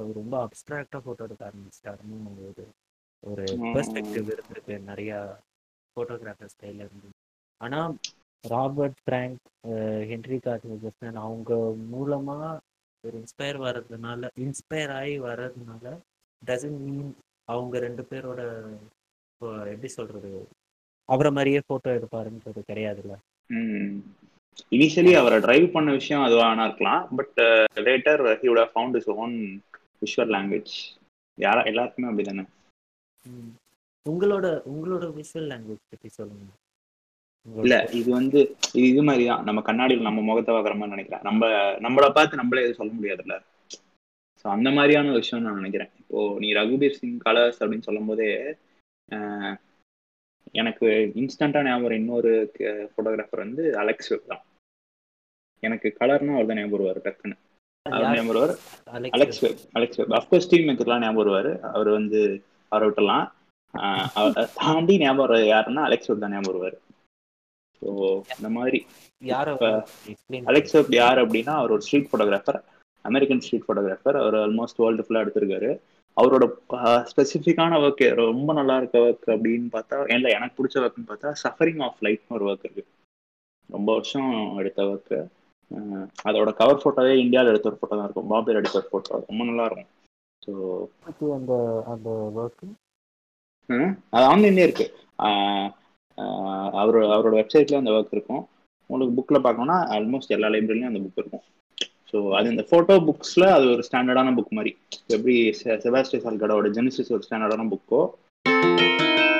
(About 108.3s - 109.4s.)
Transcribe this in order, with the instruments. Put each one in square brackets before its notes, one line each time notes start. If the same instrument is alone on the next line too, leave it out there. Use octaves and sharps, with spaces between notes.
[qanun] C4 A4 [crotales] C#7
[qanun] F3
[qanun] A#4 E5 [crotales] C#7 D#7 G7
[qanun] D#4 E4 F#5
[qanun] F#5 [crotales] G6 D#7 E7